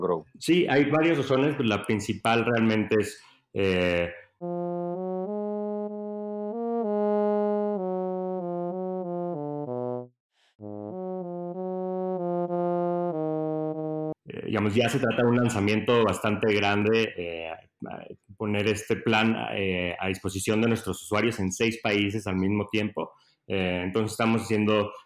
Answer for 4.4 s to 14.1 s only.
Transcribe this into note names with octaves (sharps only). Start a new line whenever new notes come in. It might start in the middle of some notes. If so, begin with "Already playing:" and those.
Already playing: F3
F#3
G#3
G#3
A#3
G#3
F#3
F3
F#3
F3
D3
B2
G#2
F#3
F3
F#3
F3
F3
D#3
D#3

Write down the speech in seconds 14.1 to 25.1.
digamos, ya se trata de un lanzamiento bastante grande, poner este plan a disposición de nuestros usuarios en seis países al mismo tiempo. Eh, entonces estamos haciendo